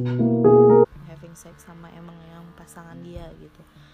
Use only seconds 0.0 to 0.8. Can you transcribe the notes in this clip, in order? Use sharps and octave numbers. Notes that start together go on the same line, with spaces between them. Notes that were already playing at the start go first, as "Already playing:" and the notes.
Already playing: B2
A#3 E4
B2 G#4
A#3 A#4